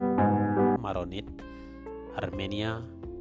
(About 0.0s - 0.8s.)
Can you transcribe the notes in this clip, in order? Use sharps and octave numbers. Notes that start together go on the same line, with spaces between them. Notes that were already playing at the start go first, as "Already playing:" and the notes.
Already playing: G3 B3
G#2
G3 B3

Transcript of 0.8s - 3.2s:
Maronit, Armenia,